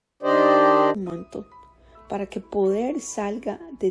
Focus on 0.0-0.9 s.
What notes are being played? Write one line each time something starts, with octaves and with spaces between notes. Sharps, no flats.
D#3 D4 G4 C5 D5 D#5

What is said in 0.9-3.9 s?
manto para que poder salga de